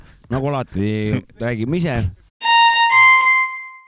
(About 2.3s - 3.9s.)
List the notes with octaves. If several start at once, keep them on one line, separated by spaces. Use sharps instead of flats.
A#5
C6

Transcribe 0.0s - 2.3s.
nagu alati, räägime ise,